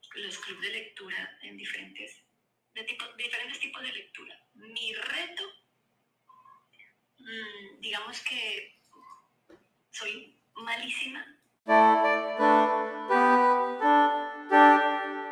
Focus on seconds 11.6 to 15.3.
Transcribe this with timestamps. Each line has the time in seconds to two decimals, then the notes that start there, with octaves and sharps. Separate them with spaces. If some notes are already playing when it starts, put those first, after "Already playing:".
11.68 A3 E4 A4 D5
12.04 D5
12.39 A3 D4 A4 B4
13.10 B3 G4 B4
13.80 D4 A4
14.51 D4 G4 A4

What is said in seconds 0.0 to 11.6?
los clubes de lectura en diferentes, de diferentes tipos de lectura. Mi reto, mm, digamos que soy malísima